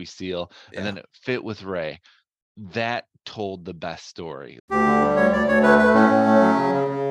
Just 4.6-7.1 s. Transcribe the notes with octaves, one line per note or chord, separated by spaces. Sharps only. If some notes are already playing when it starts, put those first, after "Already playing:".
D2 G4
D3
G3
D2 C#5
D2 D5
D2 C#5
A3 B4
A3 B4
A2 C#4
A2
A3
F#3
C#3
C#3
C#3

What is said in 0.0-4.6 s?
Steal. And then it fit with Rey. That told the best story.